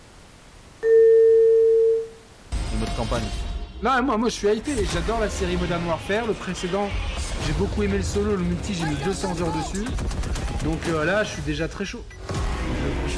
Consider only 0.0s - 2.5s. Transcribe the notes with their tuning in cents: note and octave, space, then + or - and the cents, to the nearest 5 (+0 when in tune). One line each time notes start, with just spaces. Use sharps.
A4 +45